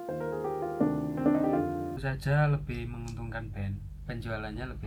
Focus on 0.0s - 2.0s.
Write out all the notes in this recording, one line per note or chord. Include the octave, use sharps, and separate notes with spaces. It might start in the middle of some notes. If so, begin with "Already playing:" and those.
Already playing: F4
D#2 D#3 C5
A#4
G#4
G4
F4
D2 C3 D#3 D4
C4
D4
D#4
G4
F2 D3 F4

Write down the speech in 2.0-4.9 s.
saja lebih menguntungkan band penjualannya lebih